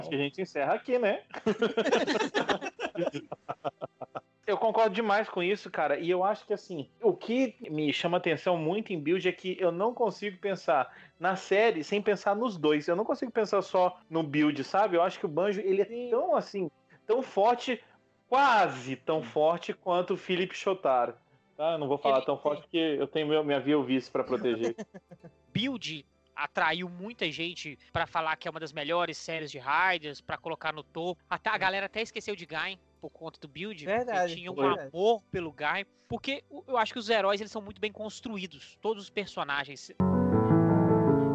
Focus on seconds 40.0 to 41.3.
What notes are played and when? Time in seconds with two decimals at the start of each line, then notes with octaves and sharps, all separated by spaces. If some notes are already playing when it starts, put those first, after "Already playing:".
Already playing: F#2 C#3 F#3
40.13 B3
40.32 A2
40.50 E3
40.69 B1
40.89 A3
41.07 C#3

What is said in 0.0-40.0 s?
Acho que a gente encerra aqui, né? Eu concordo demais com isso, cara. E eu acho que assim, o que me chama atenção muito em Build é que eu não consigo pensar na série sem pensar nos dois. Eu não consigo pensar só no Build, sabe? Eu acho que o Banjo ele é tão assim, tão forte, quase tão forte quanto o Philip Shotaro. Tá? Eu não vou falar Ele- tão forte porque eu tenho meu, minha via vice pra proteger. Build atraiu muita gente pra falar que é uma das melhores séries de Riders, pra colocar no topo. Até a galera até esqueceu de Gain por conta do Build. Verdade, porque Tinha um verdade. amor pelo Gain. Porque eu acho que os heróis eles são muito bem construídos. Todos os personagens.